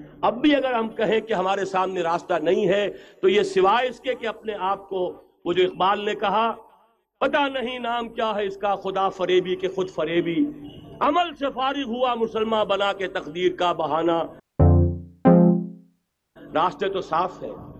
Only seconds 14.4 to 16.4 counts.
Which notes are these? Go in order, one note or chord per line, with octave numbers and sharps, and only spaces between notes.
F2 D3 F3 C4
F3 G#3 C4